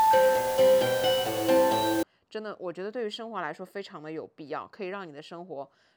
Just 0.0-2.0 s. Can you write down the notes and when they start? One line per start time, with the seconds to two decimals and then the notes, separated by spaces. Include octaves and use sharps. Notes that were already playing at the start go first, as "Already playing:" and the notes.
Already playing: A5
0.13 G3 C4
0.35 B2
0.58 G3 C4
0.81 B2 G5
1.04 G3 C4 F#5
1.25 A2 F#5
1.48 G3 C4 A5
1.71 A2 G5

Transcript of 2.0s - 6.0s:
真的，我觉得对于生活来说非常的有必要，可以让你的生活